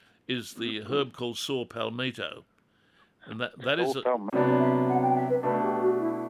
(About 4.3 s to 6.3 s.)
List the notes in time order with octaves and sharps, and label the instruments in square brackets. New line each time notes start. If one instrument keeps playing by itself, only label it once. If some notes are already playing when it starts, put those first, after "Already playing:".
[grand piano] C3 F#3 B3 D4 [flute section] D5
[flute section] E5
F#5
G5
E5
B4
[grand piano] B2 A3 D4 [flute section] B4
[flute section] G4
F#4
E4